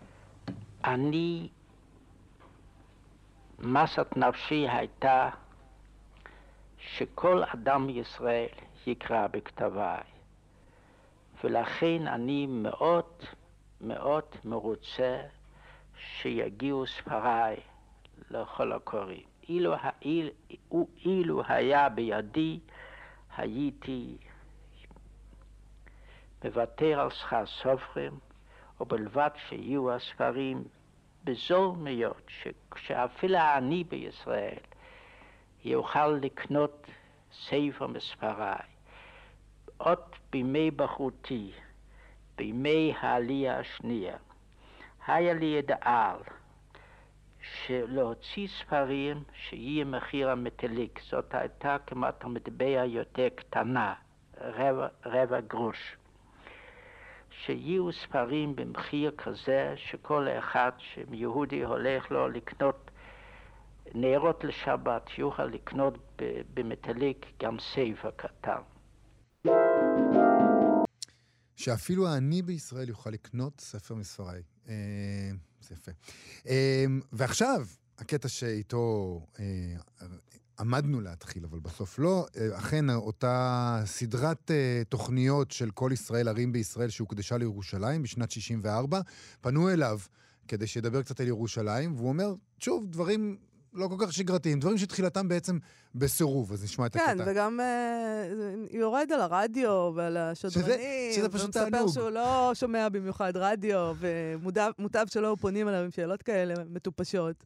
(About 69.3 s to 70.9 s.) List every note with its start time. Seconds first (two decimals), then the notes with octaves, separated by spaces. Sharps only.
69.45 E4 F4 G#4 A#4 C5 E5
69.77 C4 D#4
69.96 A3 C4 D4
70.12 A3 D#4 F#4 G4 D#5 F5
70.40 G#3 A3 B3
70.62 D#4